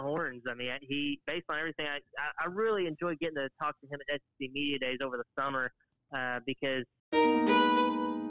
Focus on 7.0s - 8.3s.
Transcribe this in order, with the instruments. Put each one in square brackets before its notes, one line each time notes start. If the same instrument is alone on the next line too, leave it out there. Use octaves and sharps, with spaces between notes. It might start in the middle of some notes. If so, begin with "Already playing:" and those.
[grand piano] D#4 [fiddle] A#4
[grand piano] B3
A#3
[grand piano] G#3 [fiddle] B4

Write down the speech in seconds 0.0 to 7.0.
horns. I mean, he based on everything, I I really enjoyed getting to talk to him at SEC Media Days over the summer uh, because